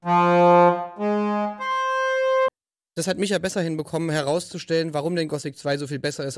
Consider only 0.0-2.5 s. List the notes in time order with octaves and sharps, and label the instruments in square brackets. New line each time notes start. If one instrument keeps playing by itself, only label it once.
[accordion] F3
G#3
C5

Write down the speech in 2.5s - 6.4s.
das hat mich ja besser hinbekommen, herauszustellen, warum denn Gothic 2 so viel besser ist